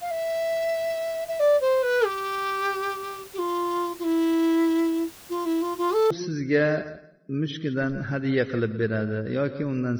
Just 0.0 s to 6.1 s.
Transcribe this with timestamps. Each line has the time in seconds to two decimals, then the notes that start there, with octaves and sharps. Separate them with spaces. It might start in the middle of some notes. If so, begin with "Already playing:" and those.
0.01 F5
0.11 E5
1.28 E5
1.39 D5
1.61 C5
1.83 B4
2.05 G4
3.34 G4
3.38 F4
3.99 F4
4.04 E4
5.29 F4
5.45 E4
5.62 F4
5.77 F4
5.94 A4